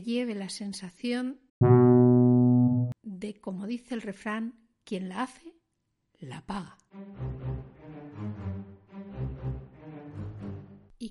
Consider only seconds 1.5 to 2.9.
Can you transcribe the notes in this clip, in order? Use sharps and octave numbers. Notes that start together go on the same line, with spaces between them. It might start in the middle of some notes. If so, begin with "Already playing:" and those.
B2